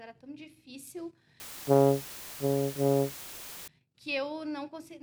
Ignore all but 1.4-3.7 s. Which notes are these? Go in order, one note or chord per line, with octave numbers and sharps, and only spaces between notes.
C#3
C#3
C#3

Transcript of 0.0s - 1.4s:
era tão difícil